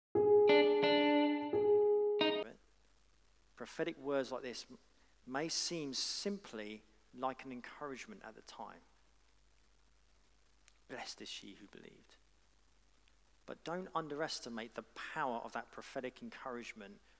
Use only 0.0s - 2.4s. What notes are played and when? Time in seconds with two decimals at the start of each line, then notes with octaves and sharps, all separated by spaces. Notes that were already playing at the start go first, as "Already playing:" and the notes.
0.15 G#4
0.49 D4
0.83 D4
1.53 G#4
2.21 D#4